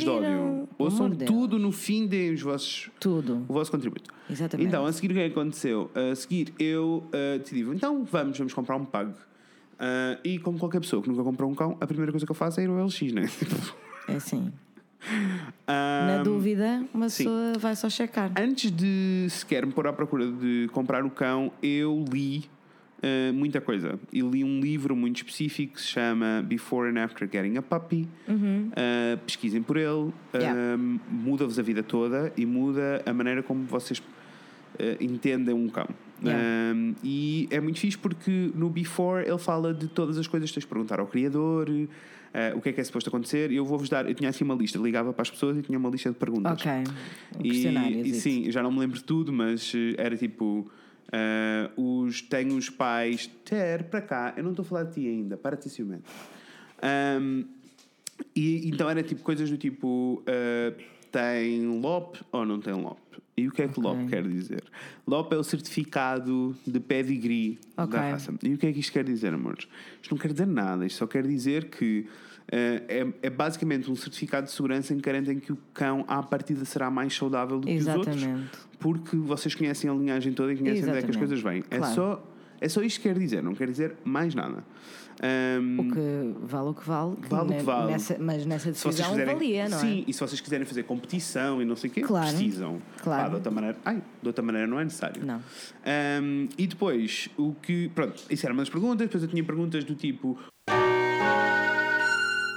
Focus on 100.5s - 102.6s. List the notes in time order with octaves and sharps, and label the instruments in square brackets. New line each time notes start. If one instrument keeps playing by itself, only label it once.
[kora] B2 D5 G5 [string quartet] D#4
[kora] G#3 C#5 [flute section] F#6
[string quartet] F6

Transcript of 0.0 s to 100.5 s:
de ódio. Ouçam amor de Deus. tudo no fim, deem os vossos Tudo. o vosso contributo. Exatamente. Então, a seguir o que é que aconteceu? A seguir eu uh, decidi, então vamos, vamos comprar um pug. Uh, e como qualquer pessoa que nunca comprou um cão, a primeira coisa que eu faço é ir ao LX, né? É assim. Ah, Na dúvida, uma sim. pessoa vai só checar. Antes de sequer me pôr à procura de comprar o cão, eu li uh, muita coisa. E li um livro muito específico que se chama Before and After Getting a Puppy. Uh, pesquisem por ele. Uhum. Yeah. Um, Muda-vos a vida toda e muda a maneira como vocês uh, entendem um cão. Yeah. Um, e é muito fixe porque no Before ele fala de todas as coisas que tens de perguntar ao criador, uh, o que é que é suposto acontecer. Eu vou-vos dar, eu tinha assim uma lista, ligava para as pessoas e tinha uma lista de perguntas. Ok. Um E, e sim, já não me lembro de tudo, mas eh, era tipo. Eh, os, tenho os pais. Ter, para cá, eu não estou a falar de ti ainda, para de ser ciumento. Ahm, e então era tipo coisas do tipo: eh, tem LOP ou não tem LOP? E o que é que LOP quer dizer? LOP é o certificado de pedigree Ok. da raça. E o que é que isto quer dizer, amores? Isto não quer dizer nada, isto só quer dizer que é, é basicamente um certificado de segurança em que garantem que o cão, à partida, será mais saudável do que os outros. Exatamente. Porque vocês conhecem a linhagem toda e conhecem onde é que as Exatamente. coisas vêm. É, Claro. só, é só isto que quer dizer, não quer dizer mais nada. Ahm, O que vale o que vale. Vale o que vale. nessa- mas nessa decisão quiserem, valia, não sim, é? e se vocês quiserem fazer competição e não sei o quê, Claro. precisam. Claro. Pá, de outra maneira, ai, de outra maneira não é necessário. Não. Ahm, e depois, o que. Pronto, isso era uma das perguntas. Depois eu tinha perguntas do tipo: